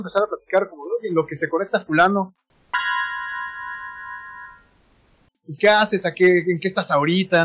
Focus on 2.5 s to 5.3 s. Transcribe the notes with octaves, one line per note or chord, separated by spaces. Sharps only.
B5 C6 F6 F#6 G#6 A#6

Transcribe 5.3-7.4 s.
pues, ¿qué haces? ¿A qué, ¿En qué estás ahorita?